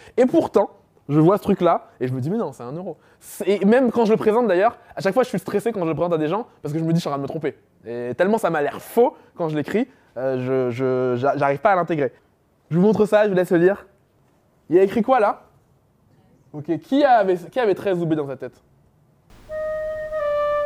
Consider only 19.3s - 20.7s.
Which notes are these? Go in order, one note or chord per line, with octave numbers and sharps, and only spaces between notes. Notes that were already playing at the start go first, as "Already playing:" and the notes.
D#5
D#5
D5